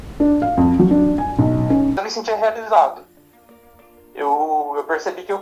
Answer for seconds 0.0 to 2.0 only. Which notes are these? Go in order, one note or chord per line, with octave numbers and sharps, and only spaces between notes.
D4
F5
F2
F#3
D4
G#5
B1
C#4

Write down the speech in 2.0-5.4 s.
eu me sentia realizado. Eu, eu percebi que eu